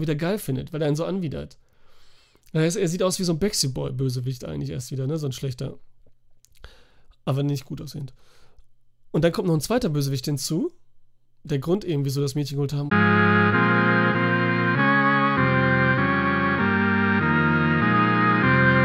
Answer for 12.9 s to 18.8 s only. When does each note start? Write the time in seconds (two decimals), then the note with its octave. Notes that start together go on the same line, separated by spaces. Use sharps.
12.91 G#2 F3 G#3
13.52 A#2 F3 G#3 C4
14.14 A#2 F3 C4
14.75 C#3 G#3 C#4
15.36 F2 C3 G3 C4
15.97 F2 C#3 G3 C#4
16.58 G2 G3 A#3
17.20 F2 D#3 A#3
17.80 A#2 F3 G#3 D#4
18.42 F2 C3 G3 C4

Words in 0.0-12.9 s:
wieder geil findet, weil er einen so anwidert. Er, ist, er sieht aus wie so ein Backstreet Boy-Bösewicht eigentlich erst wieder, ne? So ein schlechter. Aber nicht gut aussehend. Und dann kommt noch ein zweiter Bösewicht hinzu. Der Grund eben, wieso das Mädchen geholt haben.